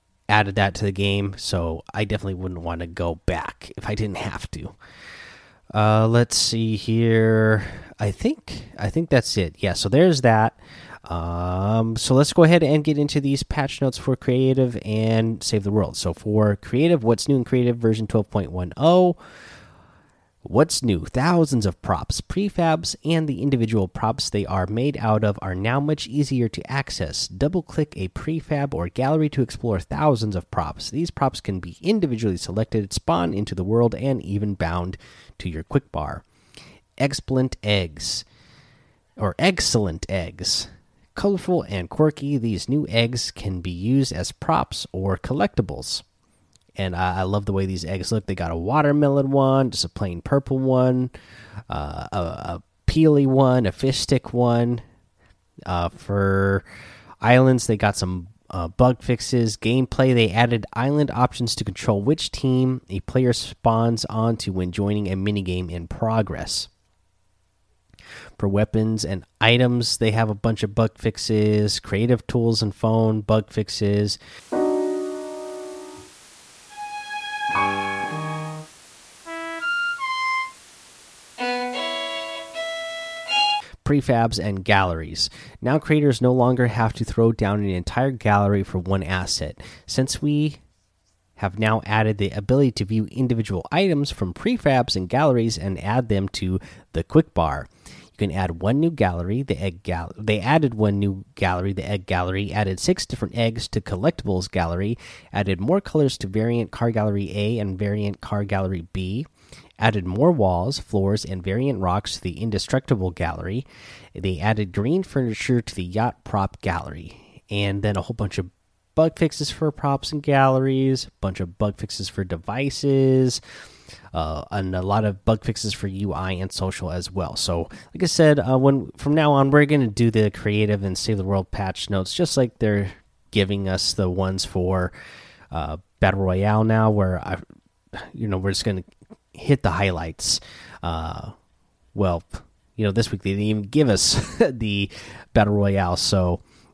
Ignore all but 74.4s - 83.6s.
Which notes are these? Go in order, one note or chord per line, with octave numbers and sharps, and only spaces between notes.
F#3 D4 D#4 F#4
G#5
G2 C#6 D#7
D#3
E4
F6
C6
B3
E4 C#5
E5
G#5 F6